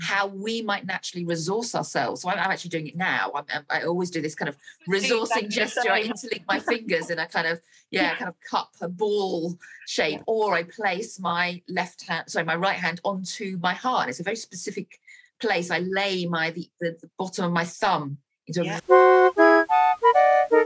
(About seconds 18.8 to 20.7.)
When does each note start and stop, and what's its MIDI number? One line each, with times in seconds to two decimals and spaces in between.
18.90 19.28 66
18.90 19.28 72
18.90 19.28 84
19.37 19.59 64
19.37 19.59 68
19.37 19.59 92
19.69 19.92 78
19.69 19.92 81
19.69 19.92 87
20.02 20.10 70
20.02 20.10 83
20.13 20.41 74
20.13 20.41 75
20.13 20.41 78
20.51 20.59 63
20.51 20.59 69
20.51 20.59 70